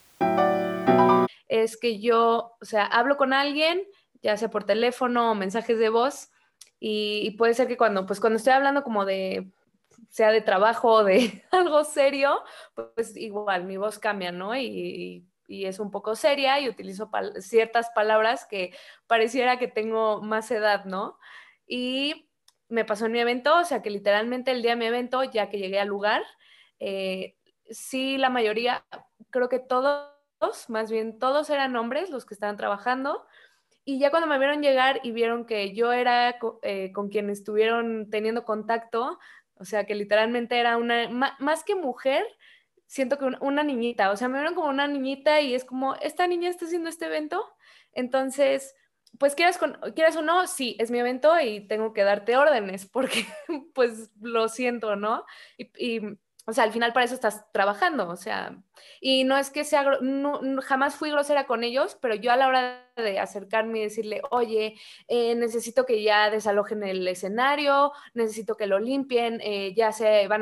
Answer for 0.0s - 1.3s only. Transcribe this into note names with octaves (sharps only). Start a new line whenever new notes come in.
A2 F#3 E5 G5
D5 F#5
B2 F#3 E5 G5
G5 B5
B5 D6